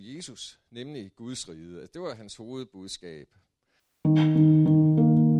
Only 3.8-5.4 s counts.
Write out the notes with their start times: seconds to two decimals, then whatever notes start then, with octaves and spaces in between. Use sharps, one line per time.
4.05 D#3
4.35 D#3
4.66 D#3
4.97 A#3